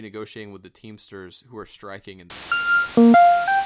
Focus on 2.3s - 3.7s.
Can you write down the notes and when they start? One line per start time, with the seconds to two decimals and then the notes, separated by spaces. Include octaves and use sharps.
2.52 F6
2.97 A#3
3.14 F5
3.48 G5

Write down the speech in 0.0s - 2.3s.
negotiating with the Teamsters who are striking, and